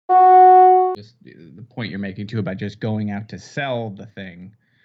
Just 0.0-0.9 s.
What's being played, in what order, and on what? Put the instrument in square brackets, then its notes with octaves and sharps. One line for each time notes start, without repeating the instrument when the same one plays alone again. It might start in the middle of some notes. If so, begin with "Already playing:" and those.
[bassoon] F#4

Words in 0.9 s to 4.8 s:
Just the point you're making too about just going out to sell the thing,